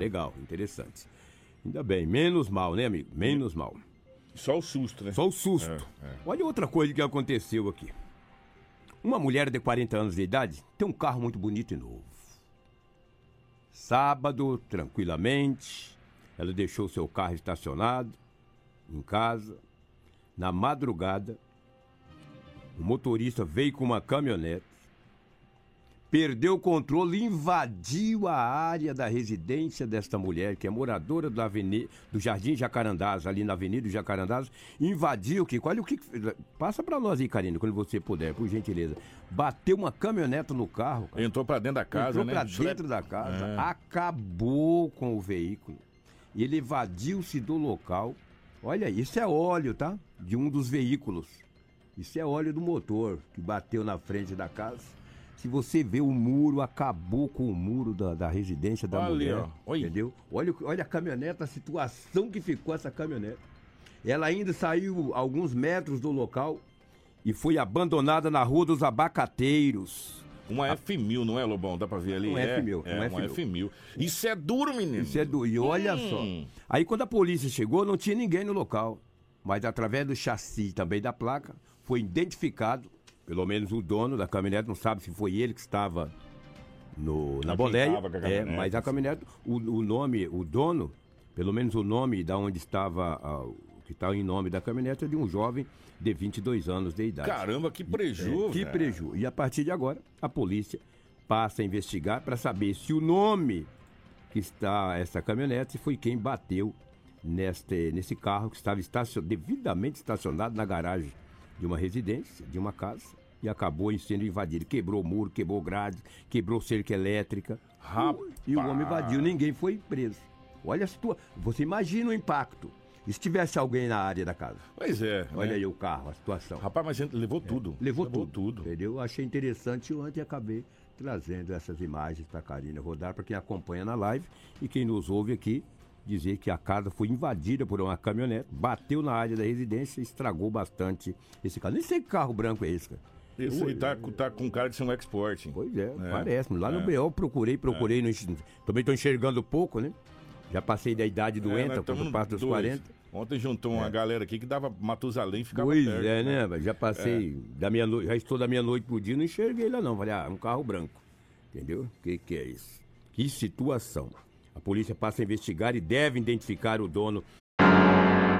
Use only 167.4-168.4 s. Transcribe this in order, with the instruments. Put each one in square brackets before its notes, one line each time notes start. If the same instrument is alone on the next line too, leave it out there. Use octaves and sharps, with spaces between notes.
[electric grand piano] G1 F#2 D3 F#3 G#3 F6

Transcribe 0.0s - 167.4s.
Legal, interessante. Ainda bem, menos mal, né, amigo? Menos mal. Só o susto, né? Só o susto. É, é. Olha outra coisa que aconteceu aqui. Uma mulher de 40 anos de idade tem um carro muito bonito e novo. Sábado, tranquilamente, ela deixou seu carro estacionado em casa. Na madrugada, o motorista veio com uma caminhonete, perdeu o controle invadiu a área da residência desta mulher, que é moradora do, do Jardim Jacarandás, ali na Avenida Jacarandás, invadiu, que olha o que... Passa pra nós aí, Karina, quando você puder, por gentileza. Bateu uma caminhonete no carro, cara. Entrou pra dentro da casa, Entrou né? pra Schlep- dentro da casa, É. acabou com o veículo. E ele evadiu-se do local. Olha, isso é óleo, tá? De um dos veículos. Isso é óleo do motor que bateu na frente da casa. Se você vê o muro, acabou com o muro da, da residência da Olha, mulher. ó. Oi. Entendeu? Olha, olha a caminhonete, a situação que ficou essa caminhonete. Ela ainda saiu alguns metros do local e foi abandonada na Rua dos Abacateiros. Uma F1000, não é, Lobão? Dá pra ver ali? Um é, F1000, É, um uma F1000. F1000. Isso é duro, menino. Isso é do... E olha Hum. só. Aí quando a polícia chegou, não tinha ninguém no local. Mas através do chassi também da placa, foi identificado, pelo menos o dono da caminhonete, não sabe se foi ele que estava no, na boleia. É, mas a assim. caminhonete, o, o nome, o dono, pelo menos o nome da onde estava, o que estava em nome da caminhonete é de um jovem de 22 anos de idade. Caramba, que preju, É, que velho. preju. E a partir de agora, a polícia passa a investigar para saber se o nome que está essa caminhonete foi quem bateu neste, nesse carro que estava estacion, devidamente estacionado na garagem de uma residência, de uma casa, e acabou sendo invadido. Quebrou muro, quebrou grade, quebrou cerca elétrica. Rapaz. E o homem invadiu, ninguém foi preso. Olha a situação. Você imagina o impacto. E se tivesse alguém na área da casa? Pois é. Olha né? aí o carro, a situação. Rapaz, mas levou tudo. Levou, tudo, tudo. Entendeu? Eu achei interessante ontem e acabei trazendo essas imagens para a Karina rodar, para quem acompanha na live e quem nos ouve aqui, dizer que a casa foi invadida por uma caminhonete, bateu na área da residência e estragou bastante esse carro. Nem sei que carro branco é esse, cara. Esse aí tá, tá com cara de ser um export. Pois é, É, parece. Lá no é. BO eu procurei, procurei. não enx- também estou enxergando pouco, né? Já passei da idade É, tamo por parte dos dois. 40. Ontem juntou uma galera aqui que dava Matusalém e ficava Pois perto. é, né? mas Já passei da meia noite, já estou da meia-noite pro dia, não enxerguei lá não. Falei, ah, um carro branco. Entendeu? O que, que é isso? Que situação. A polícia passa a investigar e deve identificar o dono